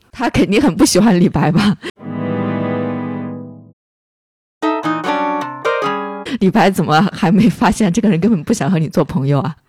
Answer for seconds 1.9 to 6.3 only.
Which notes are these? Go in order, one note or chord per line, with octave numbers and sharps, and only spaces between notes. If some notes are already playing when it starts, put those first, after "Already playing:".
A2 D#3 E3 G3 G#3 B3
D#4 A4 E5
A#2 E3 D#4
F#3 G3 A#3 C#4 D4
C3
A#4 C5 D5 D#5
G3 C#4 G#4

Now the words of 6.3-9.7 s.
李白怎么还没发现这个人根本不想和你做朋友啊？